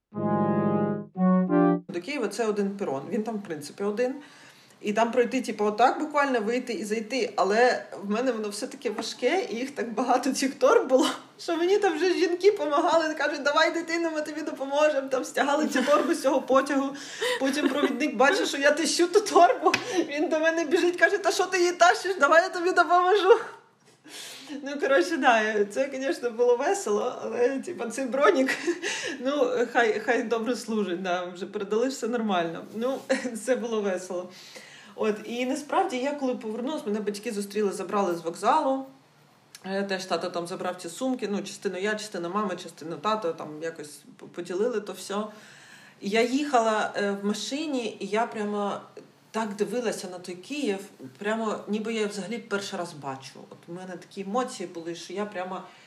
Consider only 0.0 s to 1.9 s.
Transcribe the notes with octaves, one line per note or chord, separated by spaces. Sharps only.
A2 D#3 F3 G3 G#3
F#3 F#4
F3 D4 F4 G4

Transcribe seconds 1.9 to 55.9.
до Києва це один перон. Він там, в принципі, один. І там пройти, типу, отак буквально вийти і зайти. Але в мене воно все таки важке, і їх так багато цих торб було, що мені там вже жінки допомагали, кажуть, давай дитину, ми тобі допоможемо. Там стягали ці торби з цього потягу. Потім провідник бачить, що я тищу ту торбу. Він до мене біжить, каже, та що ти її тащиш? Давай я тобі допоможу. Ну, коротше, да, це, звісно, було весело, але типу, цей бронік, ну, хай хай добре служить, да, вже передали все нормально. Ну, це було весело. От, І насправді я коли повернулася, мене батьки зустріли, забрали з вокзалу. Е, теж тато там забрав ці сумки. Ну, частину я, частина мама, частину тато там якось поділили то все. Я їхала е, в машині, і я прямо так дивилася на той Київ, прямо ніби я взагалі перший раз бачу. От у мене такі емоції були, що я прямо.